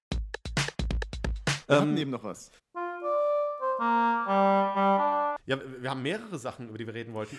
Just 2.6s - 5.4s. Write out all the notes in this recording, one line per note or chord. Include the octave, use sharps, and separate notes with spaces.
F4
D5
C5
A#3
G3
G3
D4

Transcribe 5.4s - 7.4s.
Ja, wir haben mehrere Sachen, über die wir reden wollten.